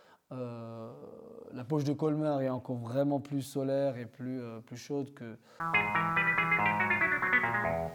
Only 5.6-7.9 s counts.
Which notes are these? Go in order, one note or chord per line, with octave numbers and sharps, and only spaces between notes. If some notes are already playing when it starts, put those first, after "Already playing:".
Already playing: E3
G#2 G#4
E3 A#4
G3 B4
B4
E3 G#4
G#4
G#2
G4
F#3 F#4
F4
F#3 E4
D4
F#3 C4
B3
A#2 A#3
G#3
E2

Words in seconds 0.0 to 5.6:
Euh, la poche de Colmar est encore vraiment plus solaire et plus, euh, plus chaude que,